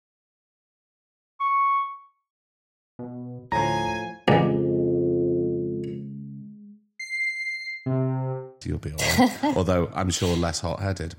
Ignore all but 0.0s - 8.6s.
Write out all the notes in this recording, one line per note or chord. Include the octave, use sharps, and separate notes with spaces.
C#6
B2
D2 A2 F3 G#5 A#5
A1 F2 C#3 G#3 D5
C7
C3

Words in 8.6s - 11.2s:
You'll be all right. Although I'm sure less hot-headed.